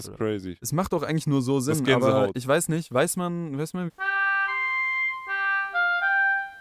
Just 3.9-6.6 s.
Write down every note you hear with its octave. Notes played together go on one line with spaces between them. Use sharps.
G4
C6
G4
F5
G5